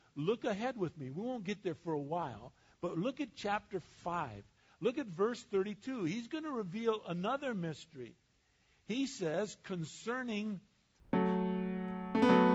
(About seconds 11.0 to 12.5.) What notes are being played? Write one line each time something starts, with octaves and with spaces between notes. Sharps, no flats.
F#3 A3
A3
B3
F#3 A3